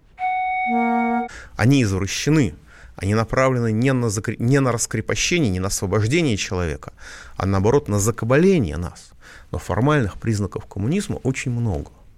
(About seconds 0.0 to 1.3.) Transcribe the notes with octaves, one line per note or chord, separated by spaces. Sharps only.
F#5
A#3